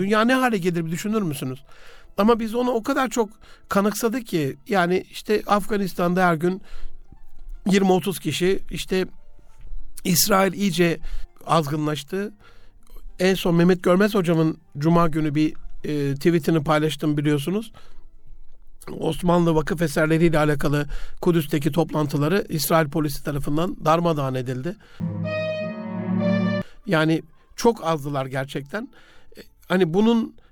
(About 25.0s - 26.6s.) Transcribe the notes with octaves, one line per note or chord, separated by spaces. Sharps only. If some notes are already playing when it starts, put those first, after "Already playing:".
Already playing: G#2 E3
D#5
A2 F#3
D5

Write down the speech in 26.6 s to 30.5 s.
Yani çok azdılar gerçekten. E, hani bunun